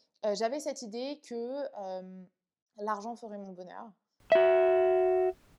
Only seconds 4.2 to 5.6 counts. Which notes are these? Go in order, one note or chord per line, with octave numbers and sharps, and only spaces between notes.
F#4 E5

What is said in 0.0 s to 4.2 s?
euh, j'avais cette idée que l'argent ferait mon bonheur.